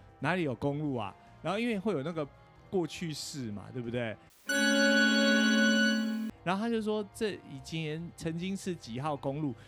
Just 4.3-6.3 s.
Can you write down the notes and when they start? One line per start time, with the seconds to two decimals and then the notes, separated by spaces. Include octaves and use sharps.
4.49 G#3 A3 C4 C#4 C#5 F#6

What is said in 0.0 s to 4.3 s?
哪里有公路啊？然后因为会有那个过去式嘛，对不对？